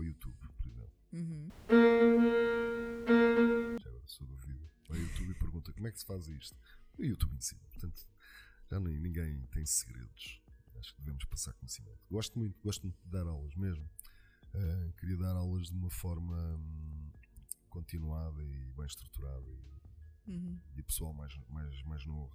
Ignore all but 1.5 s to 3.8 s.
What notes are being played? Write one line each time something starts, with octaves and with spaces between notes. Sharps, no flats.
A#3
A#3
A#3